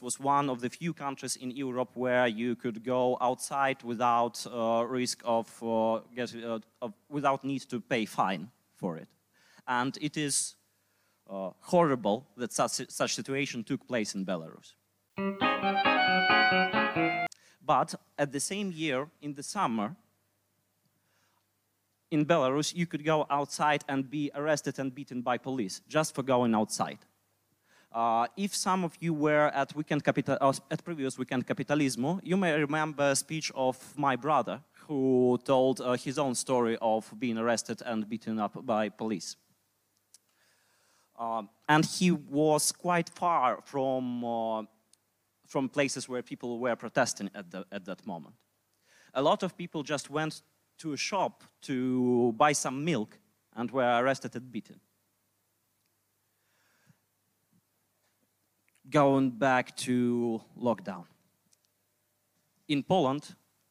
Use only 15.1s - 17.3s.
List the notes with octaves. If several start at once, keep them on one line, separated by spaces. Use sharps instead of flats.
G3
C4 D#4 G#4 C#5
G3 G5
G5
C4 D#4 G#4 C#5 G#5
F#5
F#3
A3 C#4 F4 G#4
F#3
A3 C#4 F4 G#4
E3 F5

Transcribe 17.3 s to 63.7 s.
But at the same year, in the summer, in Belarus, you could go outside and be arrested and beaten by police just for going outside. Uh, if some of you were at weekend capital, uh, at previous Weekend Kapitalizmu, you may remember a speech of my brother who told uh, his own story of being arrested and beaten up by police. Uh, and he was quite far from, uh, from places where people were protesting at, the, at that moment. A lot of people just went to a shop to buy some milk and were arrested and beaten. Going back to lockdown. In Poland,